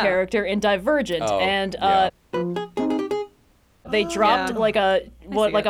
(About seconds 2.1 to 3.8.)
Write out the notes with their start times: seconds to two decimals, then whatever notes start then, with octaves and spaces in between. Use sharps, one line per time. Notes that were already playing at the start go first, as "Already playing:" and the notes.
2.34 F3 B4
2.56 G#4
2.77 C4 D#4 G#4
2.90 G#4
2.99 G4
3.11 G#4